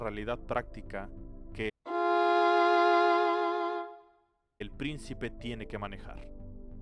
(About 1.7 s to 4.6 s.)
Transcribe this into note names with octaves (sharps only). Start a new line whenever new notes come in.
F4 G#4